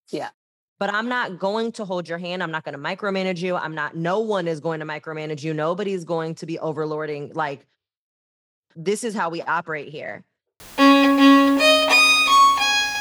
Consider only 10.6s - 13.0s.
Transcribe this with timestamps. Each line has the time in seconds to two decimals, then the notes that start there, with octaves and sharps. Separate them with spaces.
10.78 C#4
11.18 C#4
11.59 D#5
11.90 D#6
12.29 C#6
12.59 G#5